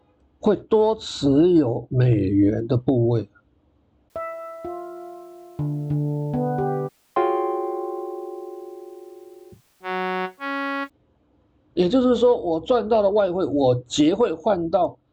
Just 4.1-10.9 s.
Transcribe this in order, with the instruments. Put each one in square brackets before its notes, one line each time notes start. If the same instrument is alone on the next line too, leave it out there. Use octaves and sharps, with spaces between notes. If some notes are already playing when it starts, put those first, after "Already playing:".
[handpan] E5
F4
D3
D3
B3
G4
[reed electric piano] F4 F#4 G#4 C#5 G5 C6
[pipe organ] F#3
C#4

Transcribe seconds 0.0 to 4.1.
会多持有美元的部位，